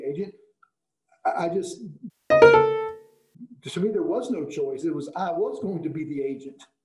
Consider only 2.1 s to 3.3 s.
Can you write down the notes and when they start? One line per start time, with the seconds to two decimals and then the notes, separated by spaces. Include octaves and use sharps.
2.30 D#5
2.42 A#4
2.53 A4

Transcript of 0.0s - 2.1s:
agent. I, I just,